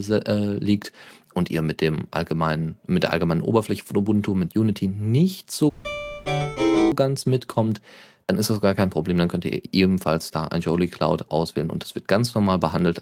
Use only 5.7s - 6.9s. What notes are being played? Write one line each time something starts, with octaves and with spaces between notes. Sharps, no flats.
D5
D3 G4 C#5 E5 G5 A5
A4
C4 D#4 E4 G#4 A4 C5
G#3 B3 D#4 E4 G4 A4